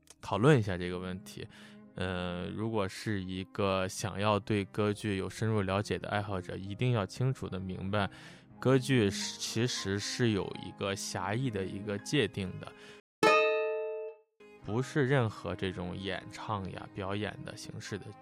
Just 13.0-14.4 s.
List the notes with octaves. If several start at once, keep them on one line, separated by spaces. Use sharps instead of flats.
A4 D#5